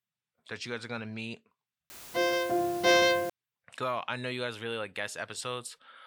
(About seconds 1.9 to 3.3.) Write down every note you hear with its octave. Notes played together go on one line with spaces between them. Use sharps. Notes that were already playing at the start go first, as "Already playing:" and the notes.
F4 C5
F4
F4 C5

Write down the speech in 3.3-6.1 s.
Girl, I know you guys really like guest episodes,